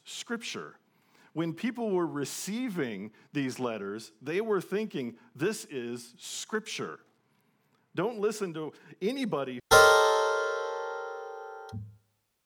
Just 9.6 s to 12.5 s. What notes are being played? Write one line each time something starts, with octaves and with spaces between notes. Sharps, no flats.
G4 A4 A#4 C5 C#5 D#5